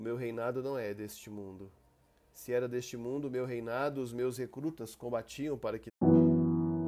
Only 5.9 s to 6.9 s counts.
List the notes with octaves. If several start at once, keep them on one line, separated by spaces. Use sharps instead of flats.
F#2 E3 B3 E4